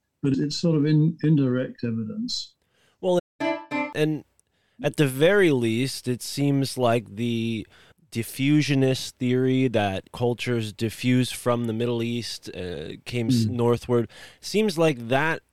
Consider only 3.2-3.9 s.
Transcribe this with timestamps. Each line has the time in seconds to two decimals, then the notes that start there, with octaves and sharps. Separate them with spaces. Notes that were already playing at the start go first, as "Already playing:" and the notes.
3.40 D4 E4
3.71 C4 D4